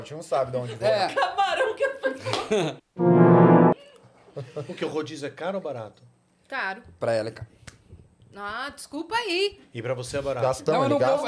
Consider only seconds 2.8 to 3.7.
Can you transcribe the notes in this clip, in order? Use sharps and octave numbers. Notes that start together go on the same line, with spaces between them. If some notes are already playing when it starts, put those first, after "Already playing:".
B2 D3 E3 F3 A#3